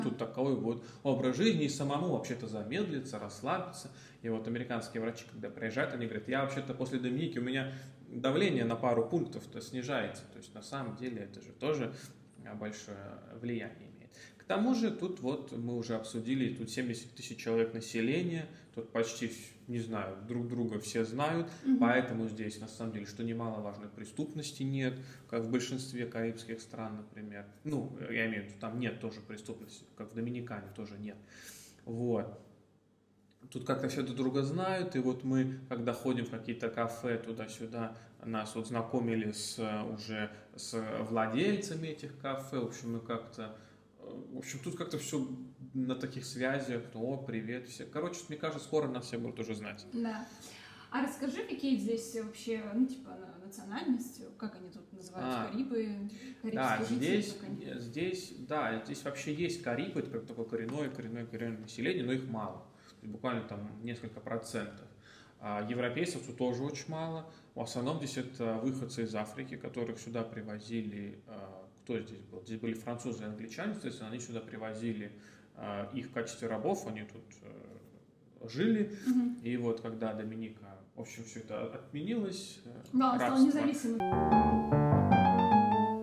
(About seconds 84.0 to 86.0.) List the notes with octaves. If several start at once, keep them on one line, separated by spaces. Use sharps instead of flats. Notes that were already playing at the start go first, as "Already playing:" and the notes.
Already playing: F#3 G5
D#2
D2 G#5
D2
D3
G1
F#2 G5
G#5
A#3
A5
G#2 G#5
A3 A5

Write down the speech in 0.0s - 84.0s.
тут такой вот образ жизни, и самому вообще-то замедлиться, расслабиться. И вот американские врачи, когда приезжают, они говорят, я вообще-то после Доминики, у меня давление на пару пунктов-то снижается. То есть на самом деле это же тоже большое влияние тому же тут вот мы уже обсудили, тут 70 тысяч человек населения, тут почти, не знаю, друг друга все знают, угу. поэтому здесь на самом деле, что немаловажно, преступности нет, как в большинстве карибских стран, например. Ну, я имею в виду, там нет тоже преступности, как в Доминикане тоже нет. Вот. Тут как-то все друг друга знают, и вот мы, когда ходим в какие-то кафе туда-сюда, нас вот знакомили с уже с владельцами этих кафе, в общем, мы как-то в общем, тут как-то все на таких связях, о, привет, все. Короче, мне кажется, скоро нас все будут уже знать. Да. А расскажи, какие здесь вообще, ну, типа, национальности, как они тут называются, а, Карибы, Да, здесь, здесь, да, здесь вообще есть Карибы, это как такое коренное, коренное, коренное население, но их мало, буквально там несколько процентов. А европейцев тут тоже очень мало, в основном здесь это выходцы из Африки, которых сюда привозили а, кто здесь был? Здесь были французы и англичане, соответственно, они сюда привозили э, их в качестве рабов, они тут э, жили. Угу. И вот когда Доминика, в общем, все это отменилось, э, да, рабство, стала независимой.